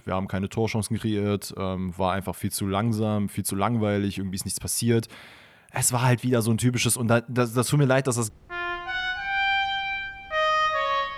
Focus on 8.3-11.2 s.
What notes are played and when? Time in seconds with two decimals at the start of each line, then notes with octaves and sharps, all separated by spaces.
8.51 F4
8.87 F#5
9.18 G5
10.32 D#5
10.74 C#5